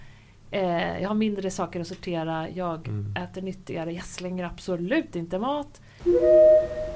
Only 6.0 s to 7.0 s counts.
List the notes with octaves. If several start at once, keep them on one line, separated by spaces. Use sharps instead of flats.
F4
B4
D#5